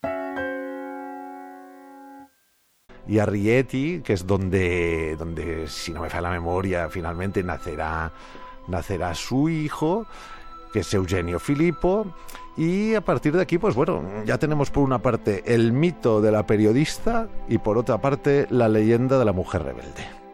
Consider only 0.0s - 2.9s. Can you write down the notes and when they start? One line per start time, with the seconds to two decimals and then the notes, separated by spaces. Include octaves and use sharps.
0.04 C#4 F#4 E5
0.36 C5 G6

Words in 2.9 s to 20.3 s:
y a Rieti, que es donde, donde, si no me falla la memoria, finalmente nacerá, nacerá su hijo, que es Eugenio Filippo. Y a partir de aquí, pues bueno, ya tenemos por una parte el mito de la periodista y por otra parte la leyenda de la mujer rebelde.